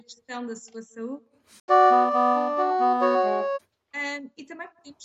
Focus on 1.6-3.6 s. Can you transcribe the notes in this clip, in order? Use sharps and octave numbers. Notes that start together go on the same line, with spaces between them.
F#4 D5
B3
B3
D4
F#4
B3
F#4 C#5
G#3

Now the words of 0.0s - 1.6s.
gestão da sua saúde.